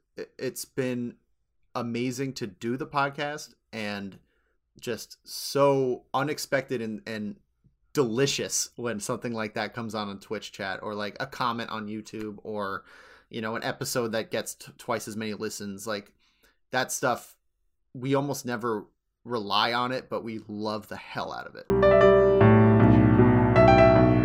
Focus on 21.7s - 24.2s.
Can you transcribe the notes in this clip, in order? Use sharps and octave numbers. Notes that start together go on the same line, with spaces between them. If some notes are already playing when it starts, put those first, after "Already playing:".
Already playing: B1 G3
D5
E5
G3 D5
A2
B1
B2
B1 E5
G5
E5
B1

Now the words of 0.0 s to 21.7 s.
it's been amazing to do the podcast and just so unexpected and and delicious when something like that comes on on twitch chat or like a comment on youtube or you know an episode that gets t- twice as many listens like that stuff we almost never rely on it, but we love the hell out of it.